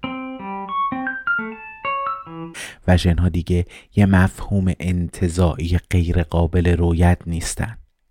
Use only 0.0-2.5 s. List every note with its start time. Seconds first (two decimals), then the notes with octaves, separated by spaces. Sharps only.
0.04 C4
0.39 G3
0.69 C#6
0.92 C4
1.07 G6
1.27 F6
1.39 A3
1.52 A5
1.85 C#5
2.07 E6
2.27 E3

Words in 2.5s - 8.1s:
و ژنها دیگه یه مفهوم انتظاعی غیر قابل رویت نیستن.